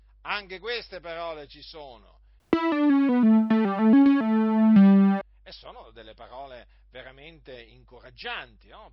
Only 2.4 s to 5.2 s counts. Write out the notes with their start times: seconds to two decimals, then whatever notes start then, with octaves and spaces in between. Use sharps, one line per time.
2.53 E4
2.72 D4
2.90 C#4
3.09 B3
3.23 A3
3.50 A3
3.65 G3
3.79 A3
3.93 C#4
4.06 C#4
4.20 A3
4.76 G3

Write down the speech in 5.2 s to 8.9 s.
e sono delle parole veramente incoraggianti no?